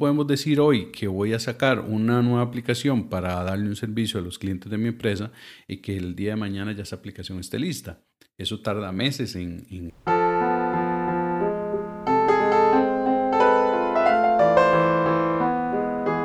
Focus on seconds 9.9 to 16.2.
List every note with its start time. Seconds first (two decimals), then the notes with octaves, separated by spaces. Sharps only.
10.07 F3 A4
10.41 B3
10.73 F3
11.08 F3
11.40 G#3
11.73 G#3
12.07 C3 A4
12.28 G#4
12.39 G#3
12.52 A4
12.73 C4
13.06 C4
13.32 A4
13.39 G#3 B4
13.73 F4
13.95 E5
14.06 A3 F5
14.24 F5
14.39 E3 D5
14.57 C5
14.73 E3
15.06 E3
15.40 B3
15.72 G#3
16.06 E3 G#4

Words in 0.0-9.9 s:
podemos decir hoy que voy a sacar una nueva aplicación para darle un servicio a los clientes de mi empresa y que el día de mañana ya esa aplicación esté lista. Eso tarda meses en,